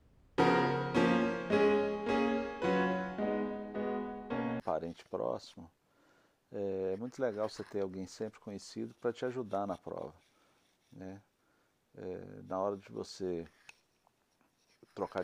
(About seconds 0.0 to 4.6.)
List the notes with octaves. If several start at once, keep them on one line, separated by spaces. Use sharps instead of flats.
C#3 F3 B3 F#4 A#4
F3 A#3 C#4
G#3 C#4 G#4
A#3 C#4 G#4
F#3 C#4 F4 B4
G#3 B3 D#4
G#3 B3 F#4
B2 A#3 C#4